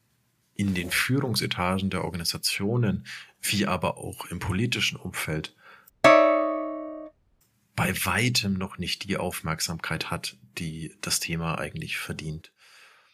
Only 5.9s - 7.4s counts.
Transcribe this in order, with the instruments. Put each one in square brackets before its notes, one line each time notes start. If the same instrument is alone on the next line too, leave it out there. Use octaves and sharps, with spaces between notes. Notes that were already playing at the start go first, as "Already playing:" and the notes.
[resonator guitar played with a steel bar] D#4 C#5 D5 E5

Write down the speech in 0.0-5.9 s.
in den Führungsetagen der Organisationen, wie aber auch im politischen Umfeld,